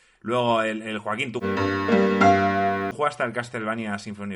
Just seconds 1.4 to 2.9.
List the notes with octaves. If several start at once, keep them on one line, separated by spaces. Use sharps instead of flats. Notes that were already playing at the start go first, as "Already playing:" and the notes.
Already playing: G2 G3 A#3
G2
G3 A#3
G2 F5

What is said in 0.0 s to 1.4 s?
Luego, el, el, Joaquín, tú